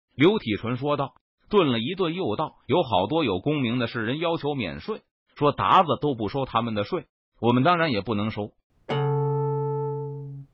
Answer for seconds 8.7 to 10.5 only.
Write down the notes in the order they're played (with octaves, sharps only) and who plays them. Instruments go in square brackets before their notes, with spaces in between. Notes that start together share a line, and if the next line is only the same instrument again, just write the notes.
[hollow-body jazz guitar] C#3 F#5 [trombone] A4